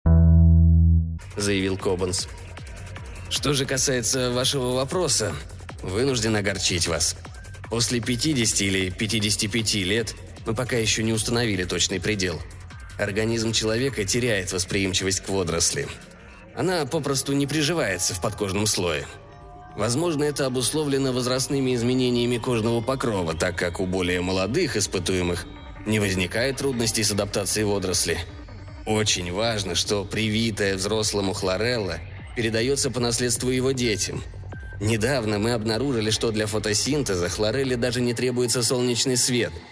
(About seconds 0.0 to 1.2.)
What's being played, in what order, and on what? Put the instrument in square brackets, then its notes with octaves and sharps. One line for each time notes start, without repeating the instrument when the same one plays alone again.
[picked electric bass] E2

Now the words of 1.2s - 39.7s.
заявил Кобанс. «Что же касается вашего вопроса, вынужден огорчить вас. После 50 или 55 лет мы пока еще не установили точный предел. Организм человека теряет восприимчивость к водоросли. Она попросту не приживается в подкожном слое. Возможно, это обусловлено возрастными изменениями кожного покрова, так как у более молодых испытуемых не возникает трудностей с адаптацией водоросли– очень важно, что привитая взрослому хлорелла передается по наследству его детям. Недавно мы обнаружили, что для фотосинтеза хлорелле даже не требуется солнечный свет.